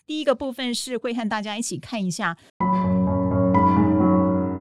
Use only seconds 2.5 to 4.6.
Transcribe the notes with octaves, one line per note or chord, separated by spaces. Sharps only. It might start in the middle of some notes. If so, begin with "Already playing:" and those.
F#3 B5
F#2
F#2
F#2
G#2 B5
G#2
F#3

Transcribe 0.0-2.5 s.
第一个部分是会和大家一起看一下